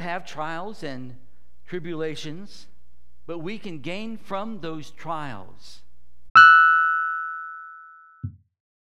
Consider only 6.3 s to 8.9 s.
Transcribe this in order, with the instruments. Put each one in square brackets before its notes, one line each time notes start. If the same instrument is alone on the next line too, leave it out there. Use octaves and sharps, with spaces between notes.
[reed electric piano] E6 F#6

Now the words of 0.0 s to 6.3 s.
have trials and tribulations, but we can gain from those trials